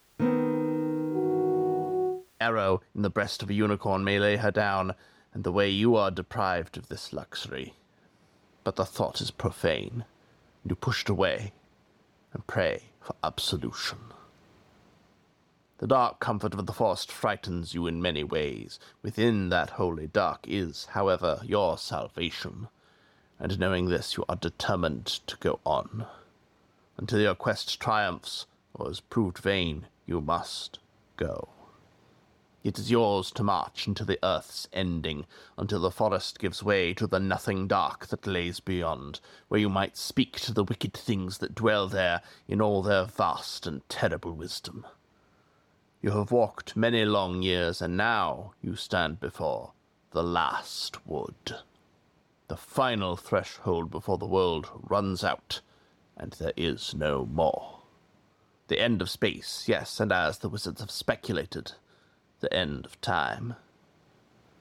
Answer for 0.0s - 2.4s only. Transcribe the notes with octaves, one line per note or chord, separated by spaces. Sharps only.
D#3 B3 C4
G2 E3 F#4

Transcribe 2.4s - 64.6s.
arrow in the breast of a unicorn may lay her down, and the way you are deprived of this luxury. But the thought is profane, and you push it away, and pray for absolution. The dark comfort of the forest frightens you in many ways. Within that holy dark is, however, your salvation, and knowing this, you are determined to go on. Until your quest triumphs or is proved vain, you must go. It is yours to march until the earth's ending, until the forest gives way to the nothing dark that lays beyond, where you might speak to the wicked things that dwell there in all their vast and terrible wisdom. You have walked many long years, and now you stand before the last wood. The final threshold before the world runs out and there is no more. The end of space, yes, and as the wizards have speculated, the end of time.